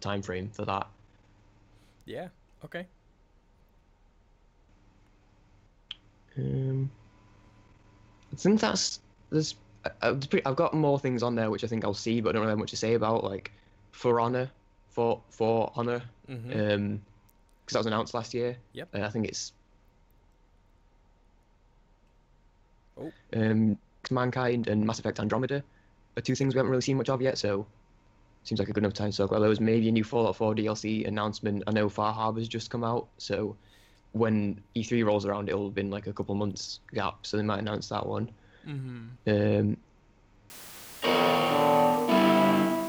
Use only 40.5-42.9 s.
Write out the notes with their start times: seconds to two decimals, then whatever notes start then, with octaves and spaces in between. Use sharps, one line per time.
41.04 F2 B3 A#4 C#5
41.50 D3
42.09 G3 B3 E4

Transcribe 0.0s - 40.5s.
time frame for that. Yeah. Okay. Um, I think that's there's. I've pretty- I've got more things on there which I think I'll see, but I don't really have much to say about. Like For Honor, for For Honor, Mm-hmm. um, because that was announced last year. Yep. Uh, I think it's. Oh. Um, Mankind and Mass Effect Andromeda are two things we haven't really seen much of yet. So, seems like a good enough time to talk about those. Maybe a new Fallout 4 DLC announcement. I know Far Harbor's just come out, so when E3 rolls around, it'll have been like a couple months gap, so they might announce that one. Mm-hmm. Um,